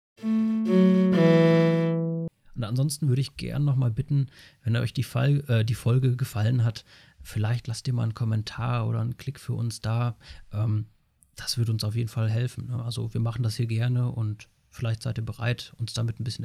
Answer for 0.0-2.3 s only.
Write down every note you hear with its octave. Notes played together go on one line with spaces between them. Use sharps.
A3
F#3
E3